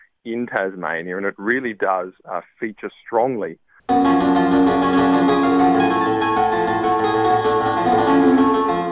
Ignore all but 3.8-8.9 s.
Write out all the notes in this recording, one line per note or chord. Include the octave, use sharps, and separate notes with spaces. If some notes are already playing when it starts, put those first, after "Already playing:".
F#2 B3
F3 C#4
F#2 D4
F3 F4
F#2 D4
C#3 D4
F#2 C#4
C#4
C#3 D4
F3 D4
C#3 G#4
F#2 F5
F3 F#5
A2
G#5
A3
A5
A2
A3 G#5
A2 F#5
F3 A5
A2 A5
A3 F#5
A2 G#4
A2
F#4
A2
A3 D4
A2 D4
F3
B3
A2
D4
F3 C#4
F2
A3
A3
F3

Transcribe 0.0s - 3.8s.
in Tasmania, and it really does uh, feature strongly